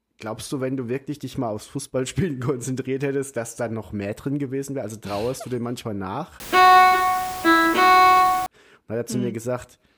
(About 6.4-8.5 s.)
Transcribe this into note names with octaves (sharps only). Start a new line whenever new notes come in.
F#4
E4
F#4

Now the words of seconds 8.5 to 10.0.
Und dann hat er zu mir gesagt,